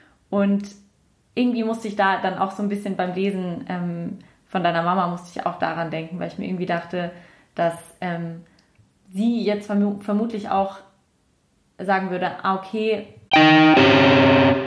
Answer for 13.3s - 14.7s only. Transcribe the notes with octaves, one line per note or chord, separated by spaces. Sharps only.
D#4 G5
C4 C#4 G4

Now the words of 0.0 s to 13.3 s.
Und irgendwie musste ich da dann auch so ein bisschen beim Lesen ähm, von deiner Mama musste ich auch daran denken, weil ich mir irgendwie dachte, dass ähm, sie jetzt verm vermutlich auch sagen würde, ah, okay,